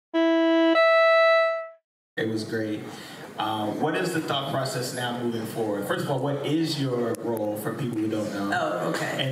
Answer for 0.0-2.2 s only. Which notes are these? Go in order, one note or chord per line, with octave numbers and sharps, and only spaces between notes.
E4
E5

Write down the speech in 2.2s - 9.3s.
It was great. Um, what is the thought process now moving forward? First of all, what is your role for people who don't know? oh, okay.